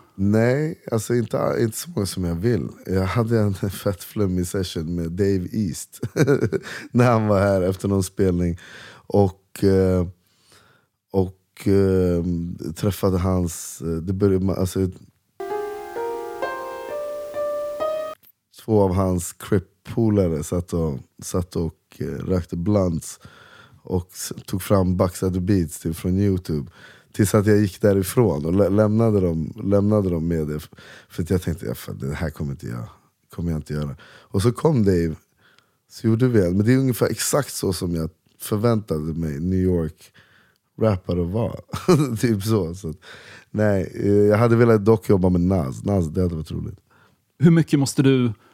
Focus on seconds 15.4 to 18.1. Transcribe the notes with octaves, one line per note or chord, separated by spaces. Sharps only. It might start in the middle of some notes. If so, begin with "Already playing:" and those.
Already playing: F4 G4
G#4
A#4
C5
D5
D5
D#5